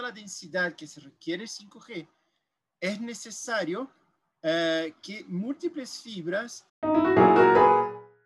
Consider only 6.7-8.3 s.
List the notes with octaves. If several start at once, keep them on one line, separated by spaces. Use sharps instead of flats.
D#4
E4
F#4
A#2 F#3 E4 G#4
F#4 A#4
G#4 B4